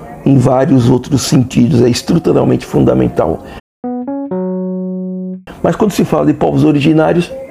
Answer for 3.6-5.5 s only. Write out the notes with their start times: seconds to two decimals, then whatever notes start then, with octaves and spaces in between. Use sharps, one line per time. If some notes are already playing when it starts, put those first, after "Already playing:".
3.84 B3
4.08 C#4
4.31 F#3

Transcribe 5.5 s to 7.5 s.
Mas quando se fala de povos originários,